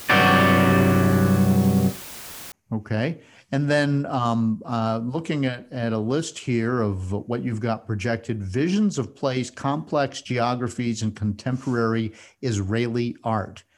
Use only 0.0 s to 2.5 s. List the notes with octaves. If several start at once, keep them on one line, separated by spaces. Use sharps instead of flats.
C2 G2 F#3 F#4 G4 D5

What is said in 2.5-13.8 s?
Okay. And then um, uh, looking at, at a list here of what you've got projected visions of place, complex geographies, and contemporary Israeli art.